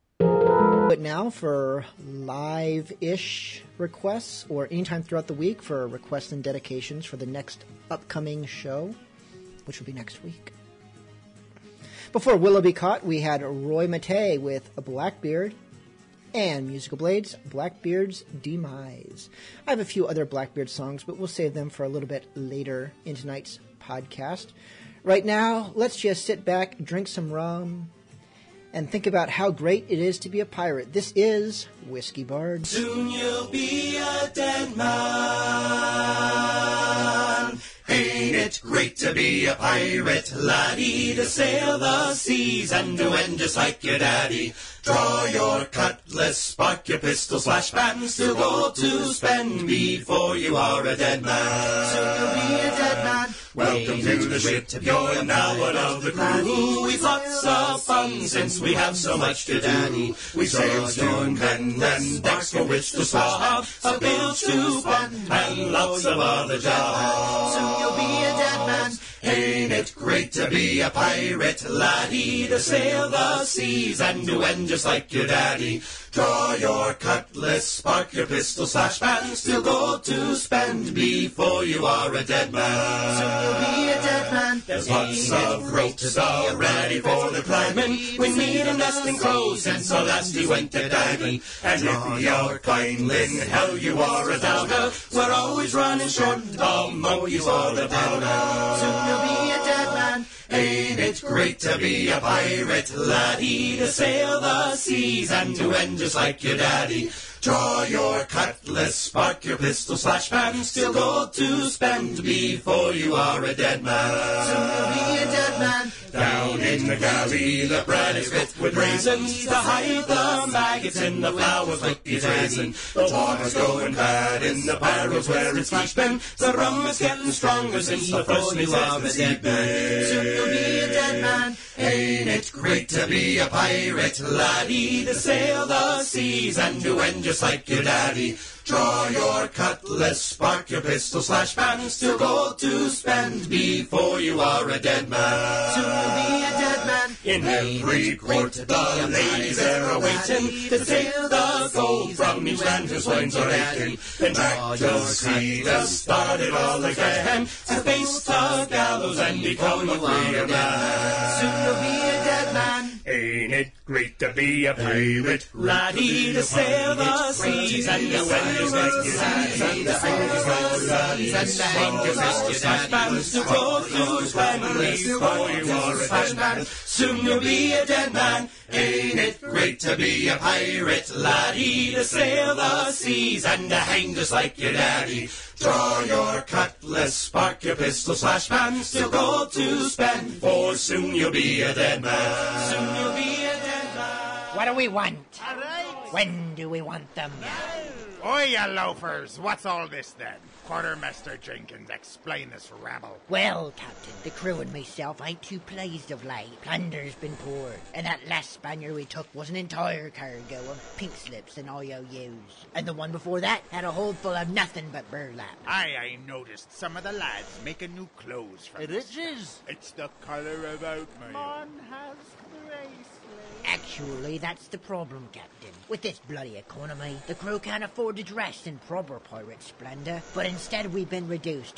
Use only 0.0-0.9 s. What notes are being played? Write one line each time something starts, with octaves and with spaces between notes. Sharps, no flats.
F3 G#4 A#4
A#4
A4 B4
G#3
A4 B4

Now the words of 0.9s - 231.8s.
it now for live-ish requests or anytime throughout the week for requests and dedications for the next upcoming show, which will be next week. Before Willoughby Caught, we had Roy Matei with a Blackbeard and Musical Blades, Blackbeard's Demise. I have a few other Blackbeard songs, but we'll save them for a little bit later in tonight's podcast. Right now, let's just sit back, drink some rum, and think about how great it is to be a pirate. This is Whiskey Bard. Soon you'll be a dead man. Hey, it great to be a pirate, laddie, to sail the seas and to end just like your daddy? Draw your cutlass, spark your pistol, slash baton, still go to spend before you are a dead man. Soon you'll be a dead man. Welcome to the ship, you're now one of the crew. We've lots of fun since we have so much to do. We sail to Penn then decks for which to swab, a bilge to spend, and lots of other jobs. Soon you'll be a dead man. Ain't it great to be a pirate, laddie, to sail the seas and to end just like your daddy? Draw your cutlass, spark your pistol, slash baton, still go to spend before you are a dead man. Soon you'll be a dead man. There's lots of ropes all ready for the climbing. We need a nesting close, and so last we went to diving. And if you're kindling, hell you are a downer. We're always running short of monkeys all the powder. Soon you'll Ain't it great to be a pirate, laddie, to sail the seas and to end just like your daddy? Draw your cutlass, spark your pistol, slash baton, still gold to spend before you are a dead man. Soon you'll be a dead man. Down in the galley, the bread is fit with raisins to hide the maggots in the flowers like the raisin. The water's going bad in the barrels where it's sleeping. The rum is getting stronger since the first meal of the evening. Soon you'll be a dead man. Ain't it great to be a pirate, laddie, to sail the seas and to end just like your daddy? Draw your cutlass, spark your pistol, slash baton, still gold to spend before you are a dead man. Soon you'll be a dead man. In every port, the ladies are awaiting to take the gold from each man whose loins are aching. Then back to sea to start it all again, to face the gallows and become a freer man. Soon you'll be a dead man. Ain't it great to be a pirate, laddie, to sail the seas and the windows like your seas and the fingers like your daddies and the fingers like your daddies to go through families before you are a dead man. Soon you'll be a dead man. Ain't it great to be a pirate, laddie, to sail the seas and to hang just like your daddy? Draw your cutlass, spark your pistol, slash man, still gold to spend, for soon you'll be a dead man. Soon you'll be a dead man. What do we want? All right. When do we want them? Oi, you loafers! What's all this then? Quartermaster Jenkins, explain this rabble. Well, Captain, the crew and myself ain't too pleased of late. Plunder's been poured, and that last Spaniard we took was an entire cargo of pink slips and IOUs. And the one before that had a hold full of nothing but burlap. Aye, I noticed some of the lads making new clothes from It is. It's the colour of oatmeal. Man has bracelet. Actually, that's the problem, Captain. With this bloody economy, the crew can't afford to dress in proper pirate splendor, but instead we've been reduced